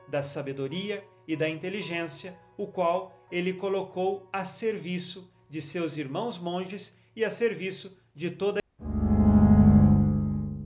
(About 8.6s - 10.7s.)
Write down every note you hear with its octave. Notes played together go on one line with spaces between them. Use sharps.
G1 D2 G#3